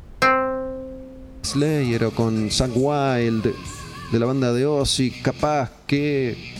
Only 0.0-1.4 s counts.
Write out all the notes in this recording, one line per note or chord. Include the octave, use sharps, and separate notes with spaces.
C4